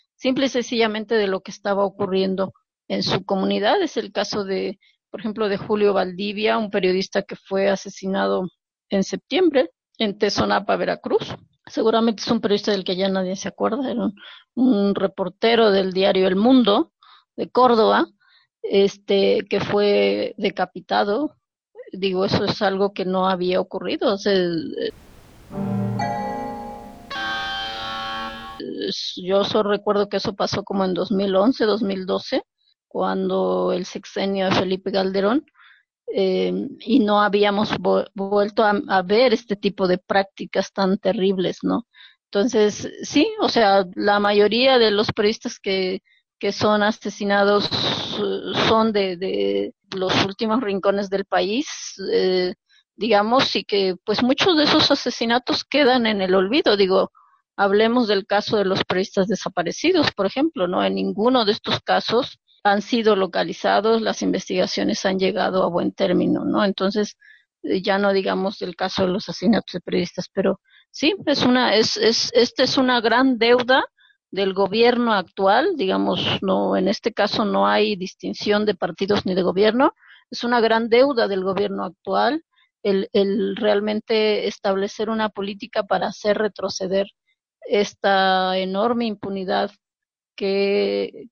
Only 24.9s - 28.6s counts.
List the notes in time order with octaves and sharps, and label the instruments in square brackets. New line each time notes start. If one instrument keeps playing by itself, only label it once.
[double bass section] A#2 D3 G3
[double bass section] G#3 A#3 C4 [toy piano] D5 F5 G#5
[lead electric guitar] C#5 G5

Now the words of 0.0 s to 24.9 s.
simple y sencillamente de lo que estaba ocurriendo en su comunidad. Es el caso de, por ejemplo, de Julio Valdivia, un periodista que fue asesinado en septiembre en Tezonapa, Veracruz. Seguramente es un periodista del que ya nadie se acuerda, era un, reportero del diario El Mundo de Córdoba, este, que fue decapitado. Digo, eso es algo que no había ocurrido. O sea,